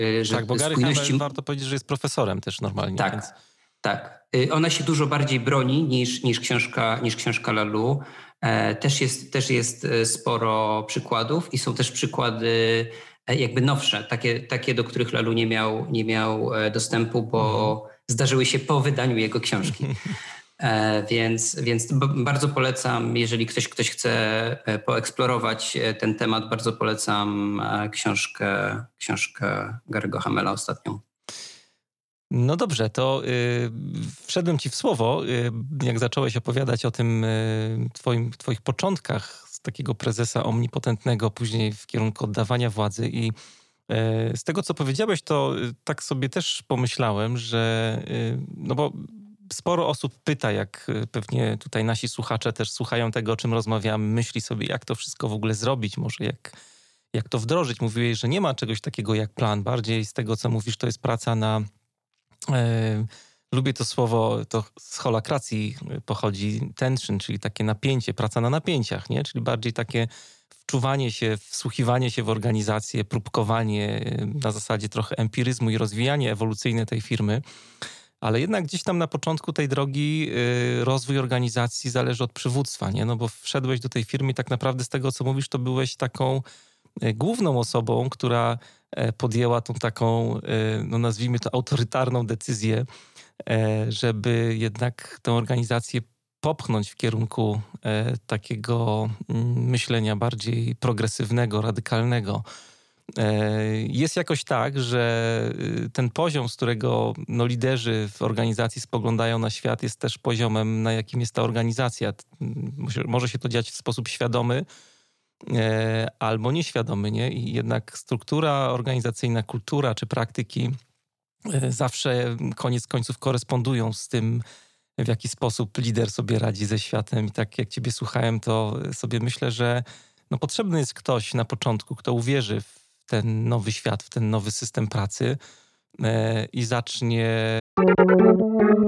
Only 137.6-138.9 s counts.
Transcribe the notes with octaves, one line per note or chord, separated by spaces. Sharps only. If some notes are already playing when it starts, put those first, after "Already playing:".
F#3 G4 A4
G#4 A#4
F#3 G#4 A#4
A4 B4
A3 G4 A4
A3
G#3 F#4 G#4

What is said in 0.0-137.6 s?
Że tak, bo Gary spójności... Hamel, warto powiedzieć, że jest profesorem też normalnie. Tak, więc... tak. Ona się dużo bardziej broni niż, niż, książka, niż książka Lalu. Też jest, też jest sporo przykładów i są też przykłady jakby nowsze, takie, takie do których Lalu nie miał, nie miał dostępu, bo mhm. zdarzyły się po wydaniu jego książki. E, więc, więc bardzo polecam, jeżeli ktoś, ktoś chce e, poeksplorować e, ten temat, bardzo polecam książkę, książkę Gary'ego Hamela ostatnią. No dobrze, to y, wszedłem ci w słowo, y, jak zacząłeś opowiadać o tym y, twoim, twoich początkach z takiego prezesa omnipotentnego, później w kierunku oddawania władzy i y, z tego, co powiedziałeś, to y, tak sobie też pomyślałem, że no bo sporo osób pyta, jak y, pewnie tutaj nasi słuchacze też słuchają tego, o czym rozmawiamy, myśli sobie, jak to wszystko w ogóle zrobić, może jak, jak to wdrożyć. Mówiłeś, że nie ma czegoś takiego jak plan. Bardziej z tego, co mówisz, to jest praca na. E, lubię to słowo, to z holakracji pochodzi tension, czyli takie napięcie, praca na napięciach, nie? Czyli bardziej takie wczuwanie się, wsłuchiwanie się w organizację, próbkowanie y, na zasadzie trochę empiryzmu i rozwijanie ewolucyjne tej firmy. Ale jednak gdzieś tam na początku tej drogi y, rozwój organizacji zależy od przywództwa, nie? No bo wszedłeś do tej firmy i tak naprawdę z tego, co mówisz, to byłeś taką y, główną osobą, która e, podjęła tą taką, y, no nazwijmy to, autorytarną decyzję, e, żeby jednak tę organizację popchnąć w kierunku e, takiego mm, myślenia bardziej progresywnego, radykalnego. E, jest jakoś tak, że y, ten poziom, z którego no, liderzy w organizacji spoglądają na świat, jest też poziomem, na jakim jest ta organizacja. Może się to dziać w sposób świadomy e, albo nieświadomy, nie? I jednak struktura organizacyjna, kultura czy praktyki e, zawsze koniec końców korespondują z tym, w jaki sposób lider sobie radzi ze światem. I tak jak Ciebie słuchałem, to sobie myślę, że no, potrzebny jest ktoś na początku, kto uwierzy w ten nowy świat, w ten nowy system pracy e, i zacznie